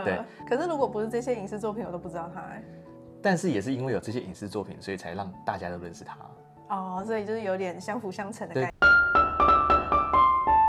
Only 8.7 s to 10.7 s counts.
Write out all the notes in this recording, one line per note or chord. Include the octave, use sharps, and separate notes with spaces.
F6
E6
D6
E6
E6
D6
C6
A5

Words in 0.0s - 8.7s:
对。可是如果不是这些影视作品，我都不知道他哎。但是也是因为有这些影视作品，所以才让大家都认识他。哦，所以就是有点相辅相成的概念。